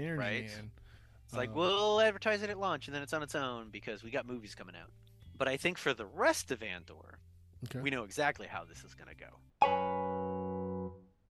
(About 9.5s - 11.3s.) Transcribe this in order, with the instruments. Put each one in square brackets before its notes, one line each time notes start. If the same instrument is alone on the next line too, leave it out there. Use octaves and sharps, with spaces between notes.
[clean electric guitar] F#2 B4 C#5 G#5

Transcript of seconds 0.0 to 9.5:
energy Right. in. It's like Uh, we'll advertise it at launch and then it's on its own because we got movies coming out. But I think for the rest of Andor, Okay. we know exactly how this is going to go.